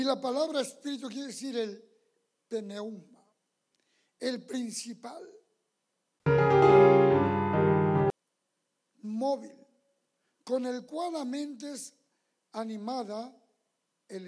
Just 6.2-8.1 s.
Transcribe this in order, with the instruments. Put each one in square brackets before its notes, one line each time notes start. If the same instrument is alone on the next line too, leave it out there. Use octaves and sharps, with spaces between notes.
[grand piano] C#3 A#4
G#4
G4
F4 G#4
G3 C#4
G2
D#3 G3
C#3 G4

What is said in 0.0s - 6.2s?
la palabra espíritu quiere decir el pneuma el principal